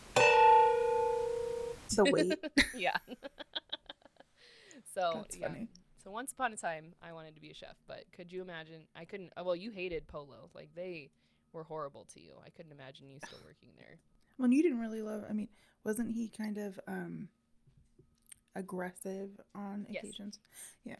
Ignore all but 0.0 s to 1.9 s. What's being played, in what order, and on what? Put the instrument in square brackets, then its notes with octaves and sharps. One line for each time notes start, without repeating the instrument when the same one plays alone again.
[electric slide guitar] A#4 B4 [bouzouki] A5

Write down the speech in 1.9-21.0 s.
The weight. yeah. so That's yeah. funny. So once upon a time, I wanted to be a chef, but could you imagine? I couldn't. uh, Well, you hated Polo. Like they were horrible to you. I couldn't imagine you still working there. Well, you didn't really love. I mean, wasn't he kind of um aggressive on Yes. occasions? Yeah.